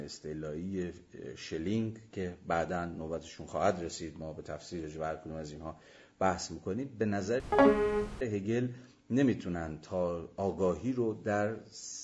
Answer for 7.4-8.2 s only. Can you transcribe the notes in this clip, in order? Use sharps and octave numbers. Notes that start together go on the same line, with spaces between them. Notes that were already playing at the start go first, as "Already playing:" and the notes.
G#4
C#4
G#3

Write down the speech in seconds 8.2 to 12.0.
هگل نمی‌تونن تا آگاهی رو در